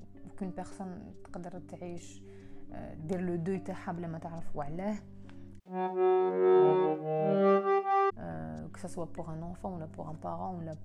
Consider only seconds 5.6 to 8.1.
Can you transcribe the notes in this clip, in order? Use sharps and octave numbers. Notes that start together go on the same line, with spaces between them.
F#3
F#3
F#2
F#3
D#3
D#3
D#3
G3
G4
G4
G4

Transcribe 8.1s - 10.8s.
que ça soit pour un enfant ou pour un parent ou